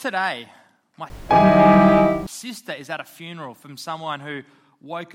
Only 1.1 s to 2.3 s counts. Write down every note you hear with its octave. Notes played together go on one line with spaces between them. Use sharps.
D#3 F#3 G3 E4 G4 D#5 G#5